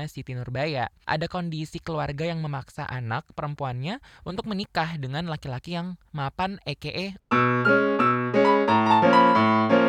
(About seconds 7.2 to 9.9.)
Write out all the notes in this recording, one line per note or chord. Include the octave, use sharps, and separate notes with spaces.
B2 E6
G#3 C#4 F6
B2 E6
G#3 C#4
B5
A2 A#5
A#5
A5
F3 A#3 C#4
B5
A2
F3 A#3 C#4